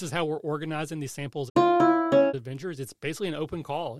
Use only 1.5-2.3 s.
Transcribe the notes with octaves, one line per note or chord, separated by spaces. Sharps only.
F4
E4
C#4